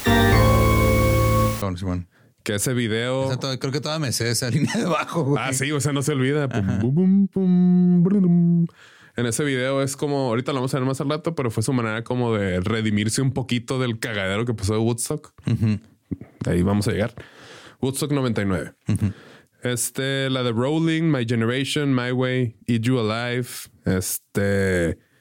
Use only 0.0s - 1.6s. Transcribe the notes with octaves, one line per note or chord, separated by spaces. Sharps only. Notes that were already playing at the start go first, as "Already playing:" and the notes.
G#1 G2 A#3 G4 A6 A#6
A1 D2 A2 C5 C#6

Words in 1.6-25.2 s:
Simón. que ese video. Todo- creo que toda me sé esa línea de bajo. güey. Ah, sí, o sea, no se olvida. Pum. En ese video es como, ahorita lo vamos a ver más al rato, pero fue su manera como de redimirse un poquito del cagadero que pasó de Woodstock. Ahí vamos a llegar. Woodstock 99. Este, la de Rolling, My Generation, My Way, Eat You Alive. Este,